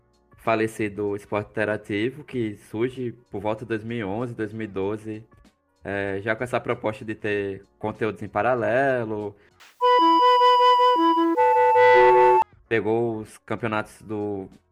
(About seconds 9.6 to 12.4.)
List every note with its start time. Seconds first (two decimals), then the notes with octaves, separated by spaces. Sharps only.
9.81 B4 B5
10.00 E4
10.20 B4
10.39 B4
10.58 B4
10.78 B4
10.97 E4
11.17 E4
11.36 B4 A5
11.55 B4
11.75 B4
11.94 F#4
12.14 B4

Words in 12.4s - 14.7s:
pegou os campeonatos do,